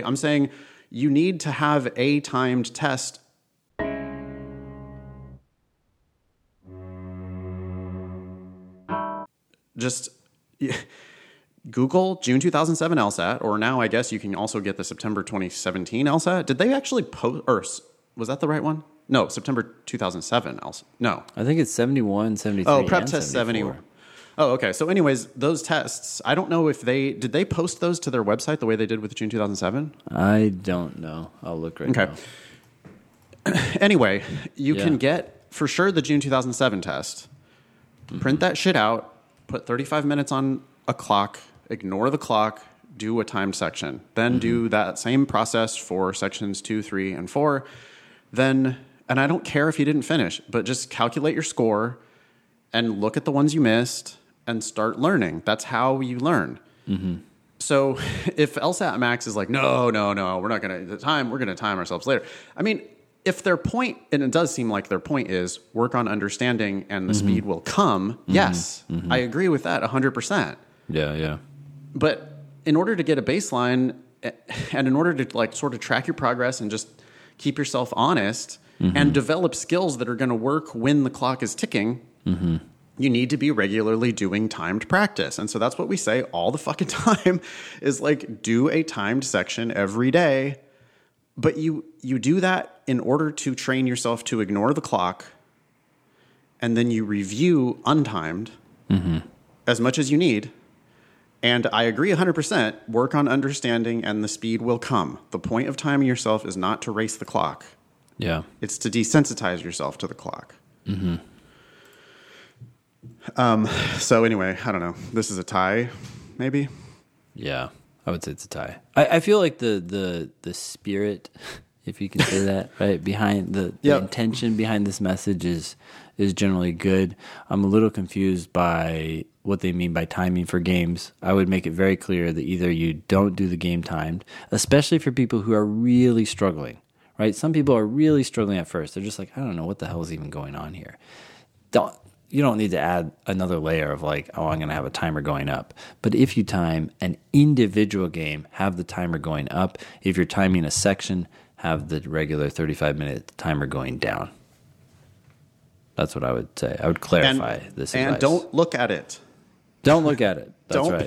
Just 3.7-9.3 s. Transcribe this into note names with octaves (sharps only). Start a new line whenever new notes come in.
C2 C#3 G#3 C#4 E4 A#6
F#2
D#3 G3 A3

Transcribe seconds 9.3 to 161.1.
Just Google June 2007 LSAT, or now I guess you can also get the September 2017 LSAT. Did they actually post, or was that the right one? No, September 2007 LSAT. No. I think it's 71, 73. Oh, prep test 74. 70. Oh, okay. So, anyways, those tests, I don't know if they did they post those to their website the way they did with June 2007. I don't know. I'll look right Okay. now. Anyway, you Yeah. can get for sure the June 2007 test. Print that shit out, put 35 minutes on a clock, ignore the clock, do a timed section. Then do mm-hmm. that same process for sections 2, 3, and 4. Then and I don't care if you didn't finish, but just calculate your score and look at the ones you missed and start learning. That's how you learn. Mm-hmm. So if LSAT Max is like, no, no, no, we're not going to the time. We're going to time ourselves later. I mean, if their point, and it does seem like their point is work on understanding and the speed mm-hmm. will come. Mm-hmm. Yes, mm-hmm. I agree with that hundred percent. Yeah, yeah. But in order to get a baseline, eh, and in order to like sort of track your progress and just keep yourself honest and develop skills that are going to work when the clock is ticking, you need to be regularly doing timed practice. And so that's what we say all the fucking time is like do a timed section every day. But you you do that in order to train yourself to ignore the clock and then you review untimed as much as you need. And I agree 100%. Work on understanding and the speed will come. The point of timing yourself is not to race the clock. Yeah. It's to desensitize yourself to the clock. Hmm. Um, so anyway, I don't know. This is a tie, maybe. Yeah. I would say it's a tie. I, I feel like the, the the spirit, if you can say that, right, behind the, the Yep. intention behind this message is is generally good. I'm a little confused by what they mean by timing for games. I would make it very clear that either you don't do the game timed, especially for people who are really struggling, right? Some people are really struggling at first. They're just like, I don't know what the hell is even going on here. Don't you don't need to add another layer of like, oh, I'm going to have a timer going up. But if you time an individual game, have the timer going up. If you're timing a section, have the regular 35 minute timer going down. That's what I would say. I would And, clarify this. and advice. don't look at it. don't look at it. That's don't right.